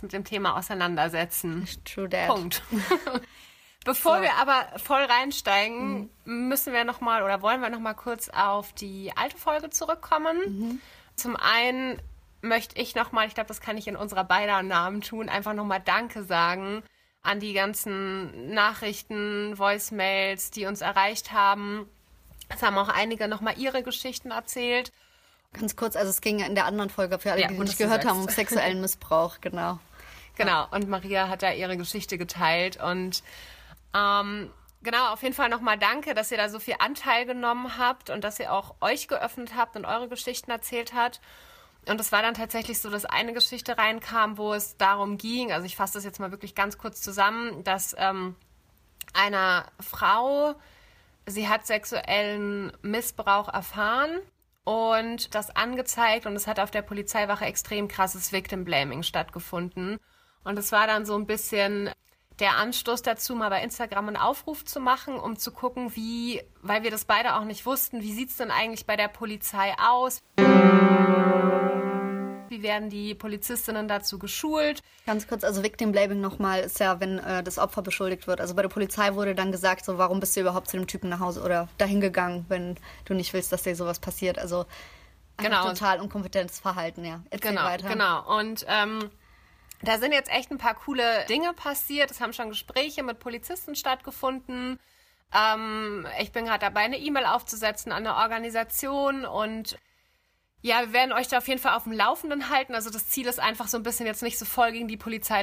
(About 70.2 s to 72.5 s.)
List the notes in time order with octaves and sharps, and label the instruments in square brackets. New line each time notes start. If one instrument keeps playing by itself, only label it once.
[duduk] F#3 [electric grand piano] G3 C4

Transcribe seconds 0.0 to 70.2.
mit dem Thema auseinandersetzen. True that. Punkt. Bevor So. wir aber voll reinsteigen, müssen wir noch mal oder wollen wir noch mal kurz auf die alte Folge zurückkommen. Zum einen möchte ich noch mal, ich glaube, das kann ich in unserer beider Namen tun, einfach noch mal Danke sagen an die ganzen Nachrichten, Voicemails, die uns erreicht haben. Es haben auch einige noch mal ihre Geschichten erzählt. Ganz kurz, also es ging in der anderen Folge für alle, Ja, die gut, nicht gehört haben, um sagst. sexuellen Missbrauch, genau. Genau, und Maria hat da ihre Geschichte geteilt und ähm, genau, auf jeden Fall nochmal danke, dass ihr da so viel Anteil genommen habt und dass ihr auch euch geöffnet habt und eure Geschichten erzählt habt. Und es war dann tatsächlich so, dass eine Geschichte reinkam, wo es darum ging, also ich fasse das jetzt mal wirklich ganz kurz zusammen, dass ähm, einer Frau, sie hat sexuellen Missbrauch erfahren und das angezeigt und es hat auf der Polizeiwache extrem krasses Victim Blaming stattgefunden. Und es war dann so ein bisschen der Anstoß dazu, mal bei Instagram einen Aufruf zu machen, um zu gucken, wie, weil wir das beide auch nicht wussten, wie sieht's denn eigentlich bei der Polizei aus?